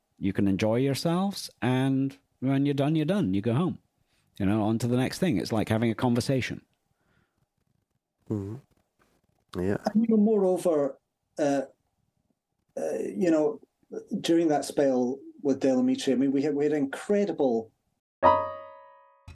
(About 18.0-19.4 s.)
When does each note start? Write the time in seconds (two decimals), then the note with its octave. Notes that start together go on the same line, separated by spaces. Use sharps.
18.23 C#5 D#5 A#5 B5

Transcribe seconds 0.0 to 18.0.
You can enjoy yourselves, and when you're done, you're done. You go home. You know, on to the next thing. It's like having a conversation. Mm-hmm. Yeah. And, you know, moreover, uh, uh, you know, during that spell with Del Amitri, I mean, we had we had incredible